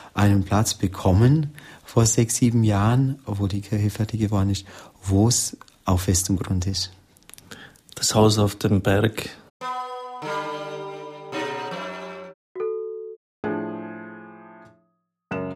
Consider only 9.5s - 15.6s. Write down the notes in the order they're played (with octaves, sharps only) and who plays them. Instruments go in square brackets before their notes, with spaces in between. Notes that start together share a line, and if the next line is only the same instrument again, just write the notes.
[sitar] B3
D3 G3
A#2 C#3 D#4
F2
[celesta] F#4 A4
[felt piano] A2 F3 D4 G#4
C#2 F#2 A#4 E7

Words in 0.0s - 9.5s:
einen Platz bekommen vor sechs, sieben Jahren, wo die Kirche fertig geworden ist, wo es auf festem Grund ist. Das Haus auf dem Berg,